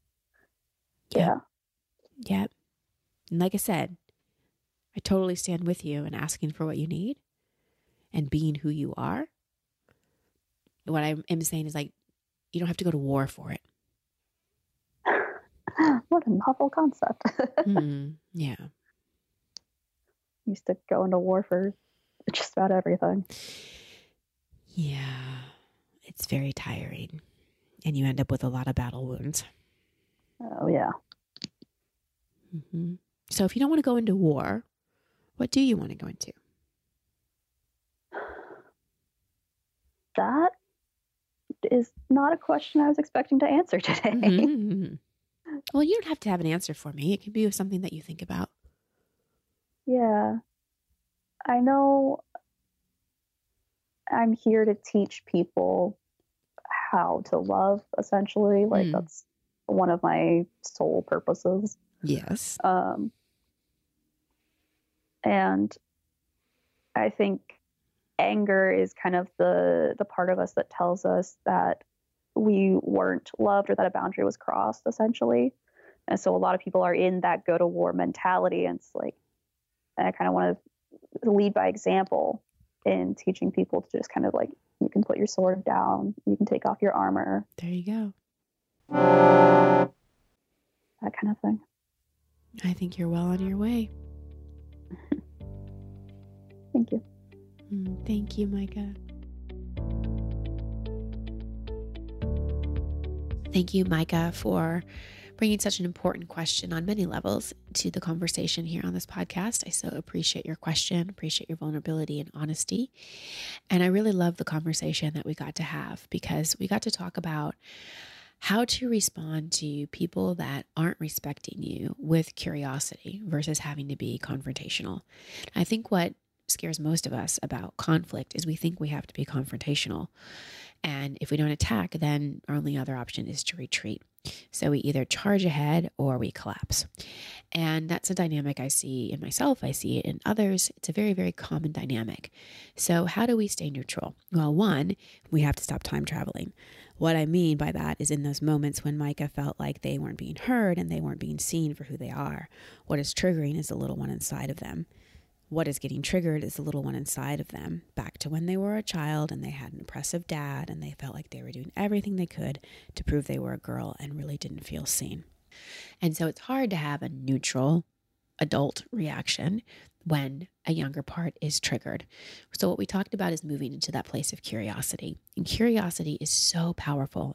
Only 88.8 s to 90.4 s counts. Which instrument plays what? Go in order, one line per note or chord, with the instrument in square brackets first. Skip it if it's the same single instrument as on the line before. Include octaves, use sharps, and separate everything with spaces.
[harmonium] C3 F3 F#3 C4 D4